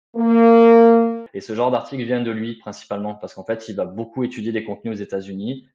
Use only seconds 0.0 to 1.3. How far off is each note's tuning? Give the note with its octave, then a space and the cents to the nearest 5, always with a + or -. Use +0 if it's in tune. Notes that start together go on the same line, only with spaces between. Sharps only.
A#3 -20